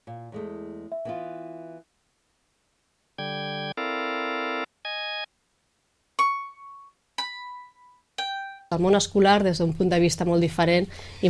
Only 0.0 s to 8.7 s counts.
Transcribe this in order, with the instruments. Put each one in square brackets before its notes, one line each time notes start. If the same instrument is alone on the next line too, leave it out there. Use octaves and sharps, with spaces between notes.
[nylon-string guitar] A#2
E2 G#3 A3
[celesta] E5
[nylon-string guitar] E3 B3 F4
[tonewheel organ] D3 G3 G5 G#6
C4 E4 A4 A#4 D5 F5
D#5 G#5 G#6
[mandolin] C#6
B5
G5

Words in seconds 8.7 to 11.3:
al món escolar des d'un punt de vista molt diferent i